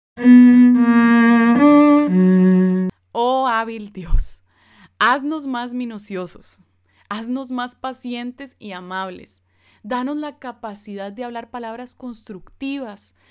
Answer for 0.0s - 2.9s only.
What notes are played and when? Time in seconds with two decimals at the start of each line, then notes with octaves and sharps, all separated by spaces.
0.20 B3
0.79 A#3
1.58 D4
2.11 F#3